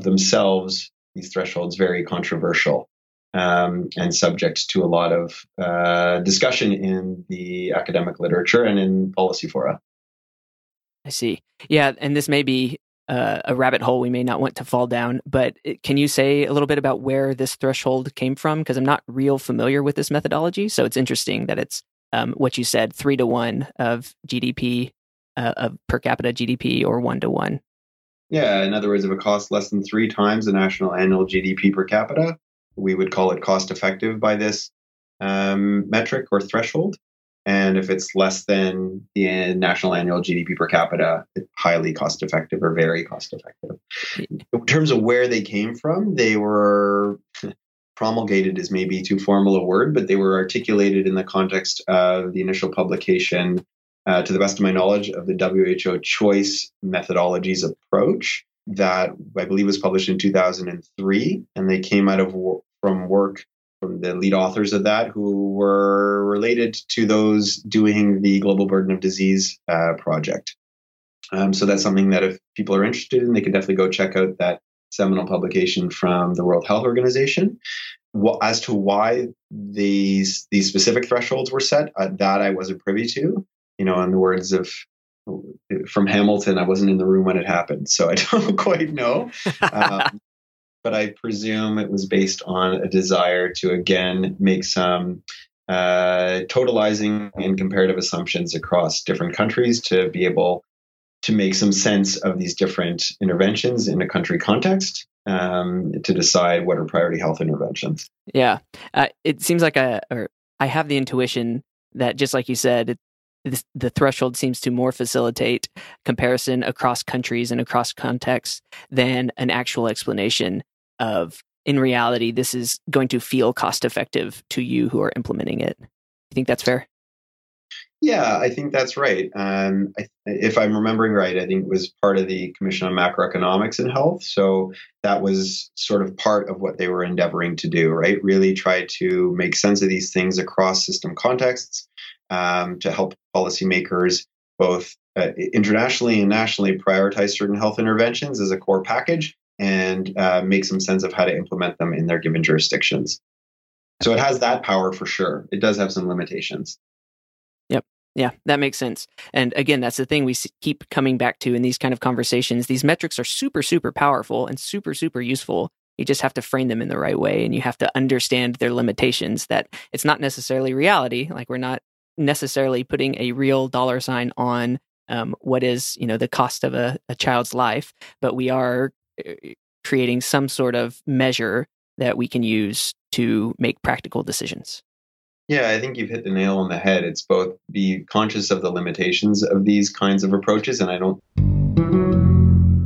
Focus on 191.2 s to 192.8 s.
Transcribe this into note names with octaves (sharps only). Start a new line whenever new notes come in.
G1
E3
F#3
F1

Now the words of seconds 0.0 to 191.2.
themselves, these thresholds, very controversial um, and subject to a lot of uh, discussion in the academic literature and in policy fora. I see. Yeah, and this may be uh, a rabbit hole we may not want to fall down, but can you say a little bit about where this threshold came from? Because I'm not real familiar with this methodology, so it's interesting that it's um, what you said, three to one of GDP uh, of per capita GDP, or one to one. Yeah, in other words, if it costs less than three times the national annual GDP per capita, we would call it cost effective by this um, metric or threshold. And if it's less than the national annual GDP per capita, it's highly cost effective or very cost effective. In terms of where they came from, they were promulgated is maybe too formal a word, but they were articulated in the context of the initial publication, uh, to the best of my knowledge, of the WHO choice methodologies approach that I believe was published in 2003. And they came out of from work from the lead authors of that who were related to those doing the Global Burden of Disease uh, project. Um, so that's something that if people are interested in, they can definitely go check out that seminal publication from the World Health Organization. Well, as to why these these specific thresholds were set, uh, that I wasn't privy to. You know, in the words of from Hamilton, I wasn't in the room when it happened, so I don't quite know. Um, but I presume it was based on a desire to again make some uh, totalizing and comparative assumptions across different countries to be able to make some sense of these different interventions in a country context um, to decide what are priority health interventions. Yeah, uh, it seems like a, or I have the intuition that just like you said, it, the threshold seems to more facilitate comparison across countries and across contexts than an actual explanation of in reality this is going to feel cost effective to you who are implementing it. You think that's fair? Yeah, I think that's right. Um, I, if I'm remembering right, I think it was part of the Commission on Macroeconomics and Health. So that was sort of part of what they were endeavoring to do, right? Really try to make sense of these things across system contexts um, to help policymakers both uh, internationally and nationally prioritize certain health interventions as a core package and uh, make some sense of how to implement them in their given jurisdictions. So it has that power for sure. It does have some limitations. Yep. Yeah, that makes sense. And again, that's the thing we keep coming back to in these kind of conversations. These metrics are super, super powerful and super, super useful. You just have to frame them in the right way and you have to understand their limitations that it's not necessarily reality. Like we're not necessarily putting a real dollar sign on um, what is, you know, the cost of a, a child's life, but we are Uh, creating some sort of measure that we can use to make practical decisions. Yeah, I think you've hit the nail on the head. It's both be conscious of the limitations of these kinds of approaches, and I don't